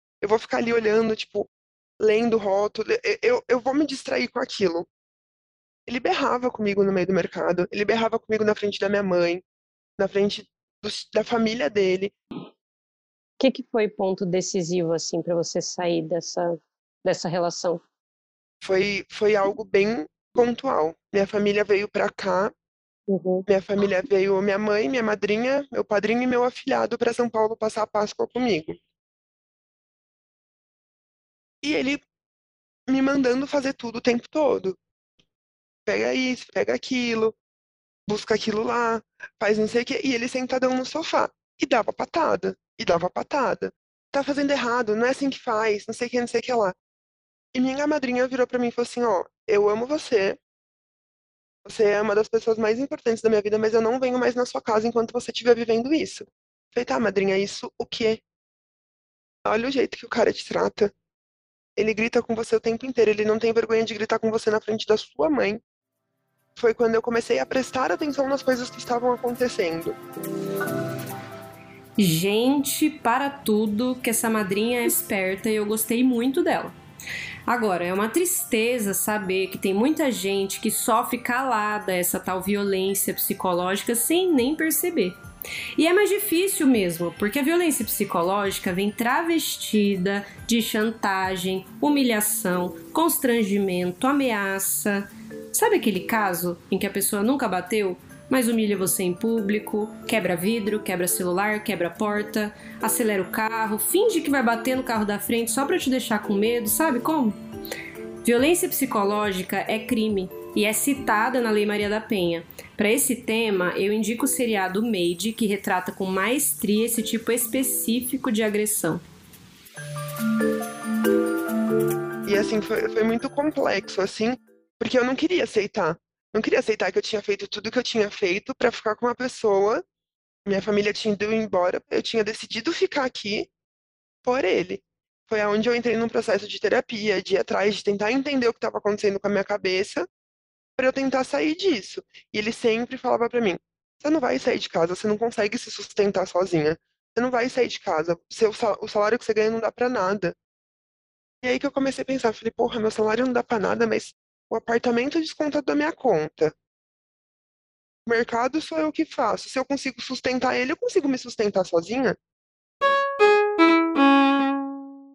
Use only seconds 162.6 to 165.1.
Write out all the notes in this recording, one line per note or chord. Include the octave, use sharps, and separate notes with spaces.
C#5
G#4
E4
C#4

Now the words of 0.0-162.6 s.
eu vou ficar ali olhando, tipo, lendo rótulo, eu, eu vou me distrair com aquilo. Ele berrava comigo no meio do mercado, ele berrava comigo na frente da minha mãe, na frente da família dele. O que, que foi ponto decisivo, assim, para você sair dessa, dessa relação? Foi, foi algo bem pontual. Minha família veio para cá Uhum. Minha família veio, minha mãe, minha madrinha, meu padrinho e meu afilhado para São Paulo passar a Páscoa comigo. E ele me mandando fazer tudo o tempo todo. Pega isso, pega aquilo, busca aquilo lá, faz não sei o quê. E ele sentadão no sofá. E dava patada, e dava patada. Tá fazendo errado, não é assim que faz, não sei o que, não sei o que lá. E minha madrinha virou para mim e falou assim: Ó, eu amo você, você é uma das pessoas mais importantes da minha vida, mas eu não venho mais na sua casa enquanto você estiver vivendo isso. Falei, tá, madrinha, isso o quê? Olha o jeito que o cara te trata. Ele grita com você o tempo inteiro, ele não tem vergonha de gritar com você na frente da sua mãe. Foi quando eu comecei a prestar atenção nas coisas que estavam acontecendo. Gente, para tudo, que essa madrinha é esperta e eu gostei muito dela. Agora, é uma tristeza saber que tem muita gente que sofre calada essa tal violência psicológica sem nem perceber. E é mais difícil mesmo, porque a violência psicológica vem travestida de chantagem, humilhação, constrangimento, ameaça. Sabe aquele caso em que a pessoa nunca bateu, mas humilha você em público, quebra vidro, quebra celular, quebra porta, acelera o carro, finge que vai bater no carro da frente só para te deixar com medo, sabe como? Violência psicológica é crime e é citada na Lei Maria da Penha. Para esse tema, eu indico o seriado Made, que retrata com maestria esse tipo específico de agressão. E assim, foi, foi muito complexo, assim, porque eu não queria aceitar não queria aceitar que eu tinha feito tudo que eu tinha feito para ficar com uma pessoa. Minha família tinha ido embora, eu tinha decidido ficar aqui por ele. Foi aonde eu entrei num processo de terapia, de ir atrás, de tentar entender o que estava acontecendo com a minha cabeça, para eu tentar sair disso. E ele sempre falava para mim: você não vai sair de casa, você não consegue se sustentar sozinha. Você não vai sair de casa. Seu, o salário que você ganha não dá para nada. E aí que eu comecei a pensar, falei, porra, meu salário não dá para nada, mas o apartamento desconta da minha conta. O mercado sou eu que faço. Se eu consigo sustentar ele, eu consigo me sustentar sozinha.